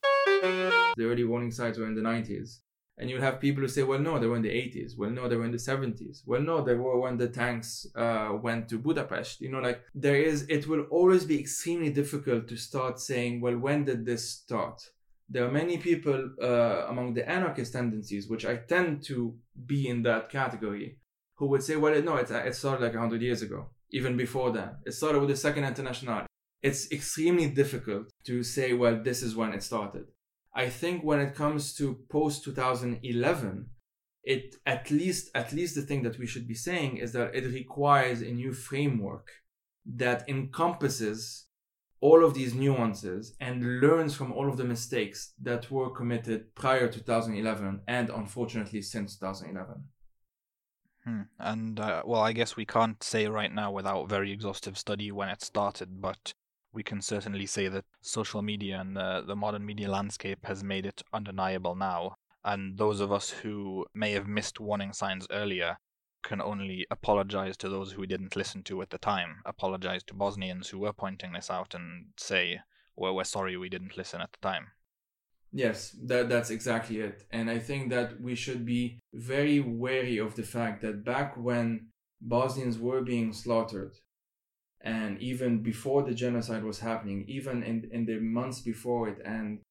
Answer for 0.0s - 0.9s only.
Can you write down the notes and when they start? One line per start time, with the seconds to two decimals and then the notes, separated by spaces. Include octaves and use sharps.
0.03 C#5
0.26 G4
0.41 F#3
0.70 A#4